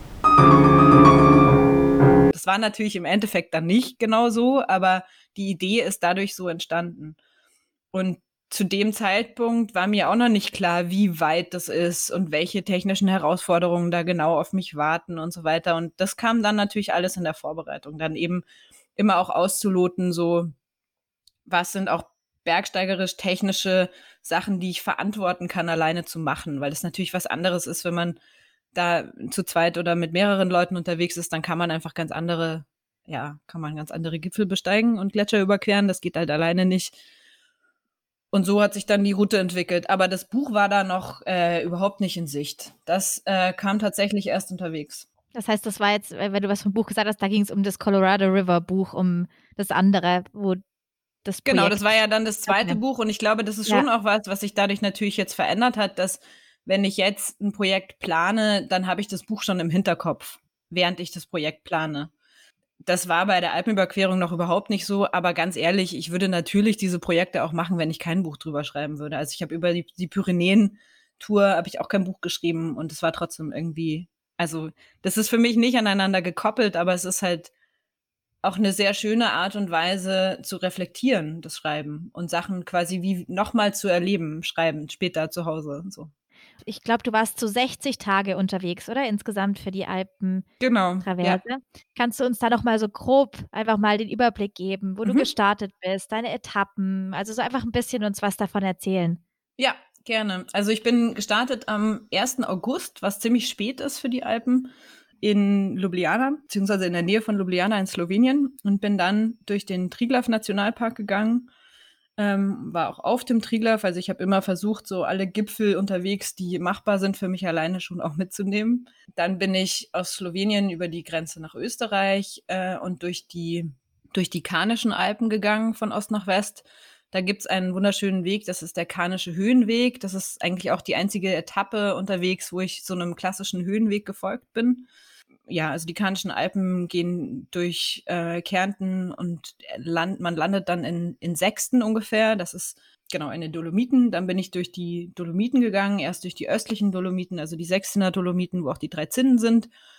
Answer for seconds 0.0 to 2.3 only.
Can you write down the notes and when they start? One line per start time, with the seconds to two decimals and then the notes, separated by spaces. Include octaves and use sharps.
0.24 D#6
0.38 D2 C#3 F3 D6
0.51 C#6
0.64 D6
0.78 D#6
0.91 D2 C#3 F3 D6
1.05 C#6
1.18 D6
1.33 D6
1.46 C#2 C#3 F3
2.00 C#2 C#3 F3